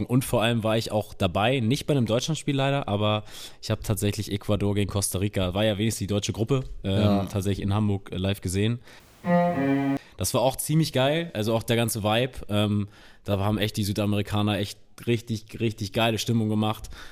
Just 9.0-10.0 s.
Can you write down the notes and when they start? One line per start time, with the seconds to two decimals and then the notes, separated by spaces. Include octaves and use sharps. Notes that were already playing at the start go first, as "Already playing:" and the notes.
9.24 F3
9.54 C#3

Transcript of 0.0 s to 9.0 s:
Und vor allem war ich auch dabei, nicht bei einem Deutschlandspiel leider, aber ich habe tatsächlich Ecuador gegen Costa Rica, war ja wenigstens die deutsche Gruppe, ähm, Ja. tatsächlich in Hamburg äh, live gesehen.